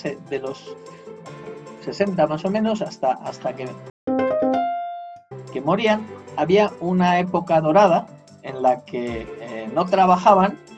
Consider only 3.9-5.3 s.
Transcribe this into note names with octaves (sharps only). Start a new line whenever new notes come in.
C4
C5
D#5
C4
F5